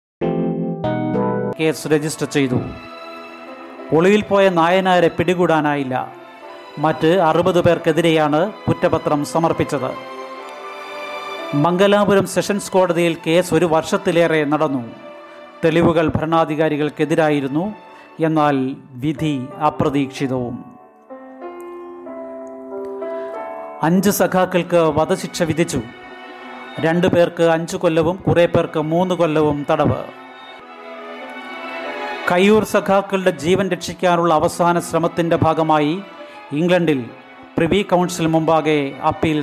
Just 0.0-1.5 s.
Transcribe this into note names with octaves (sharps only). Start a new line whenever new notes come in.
E3 F3 A3 C4 G4
B2 G#3 D#4 F#5
G3 A4 B4